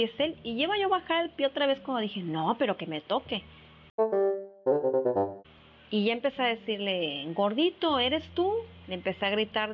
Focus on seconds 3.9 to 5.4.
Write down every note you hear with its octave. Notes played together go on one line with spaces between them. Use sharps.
A3
G3
C3
D3
C3
C3
B2
G2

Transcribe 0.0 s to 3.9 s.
es él. Y lleva yo a bajar el pie otra vez cuando dije, no, pero que me toque.